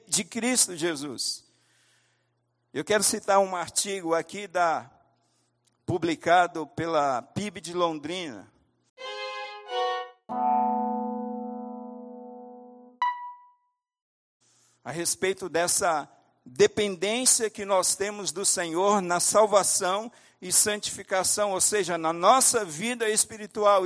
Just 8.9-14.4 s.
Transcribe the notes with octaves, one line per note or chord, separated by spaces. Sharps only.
G#4 C5
F#4 A#4 B4 F#5
A3 B3
B5